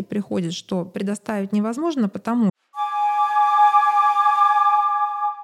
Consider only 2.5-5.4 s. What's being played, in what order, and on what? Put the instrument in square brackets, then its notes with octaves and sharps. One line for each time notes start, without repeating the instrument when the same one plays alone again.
[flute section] G#5 D6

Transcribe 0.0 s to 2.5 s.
приходят, что предоставить невозможно, потому